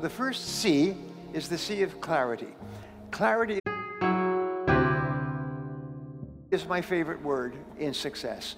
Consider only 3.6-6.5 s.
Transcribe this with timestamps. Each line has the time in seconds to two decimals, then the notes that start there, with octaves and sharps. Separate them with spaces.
3.66 G#4
4.01 F#3 E4
4.68 D2 C3 E4 G4 B4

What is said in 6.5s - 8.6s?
is my favorite word in success.